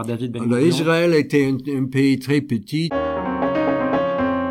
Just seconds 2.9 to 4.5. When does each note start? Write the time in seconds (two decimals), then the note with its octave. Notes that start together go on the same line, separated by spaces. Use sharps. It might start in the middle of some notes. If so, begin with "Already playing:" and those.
2.91 D#2 C#4
3.17 F#3
3.25 C4
3.42 C#3 C#4
3.55 D#4
3.67 C#3 C#4
3.80 C4
3.93 F3 C#4
4.18 F2 C4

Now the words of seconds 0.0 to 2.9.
David Ben Gurion Israël était un, pays très petit,